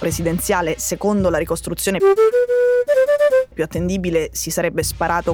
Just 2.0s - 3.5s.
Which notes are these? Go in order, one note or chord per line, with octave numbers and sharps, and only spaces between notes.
G4
A4
B4
B4
D5
C5
D5
D5
C5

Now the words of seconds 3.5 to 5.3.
più attendibile si sarebbe sparato